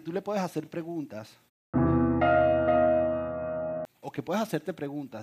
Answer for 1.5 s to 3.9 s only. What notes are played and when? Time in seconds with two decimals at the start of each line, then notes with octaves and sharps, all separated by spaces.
1.74 E2 C3 E3
2.21 D#5 F5
2.68 D#5 F5